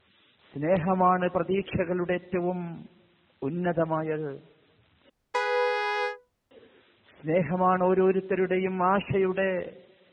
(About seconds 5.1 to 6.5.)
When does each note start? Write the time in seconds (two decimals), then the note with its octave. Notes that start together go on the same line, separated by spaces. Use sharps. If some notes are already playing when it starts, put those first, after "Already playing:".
5.35 G#4 B4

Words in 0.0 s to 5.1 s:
സ്നേഹമാണ് പ്രതീക്ഷകളുടെ ഏറ്റവും ഉന്നതമായത്.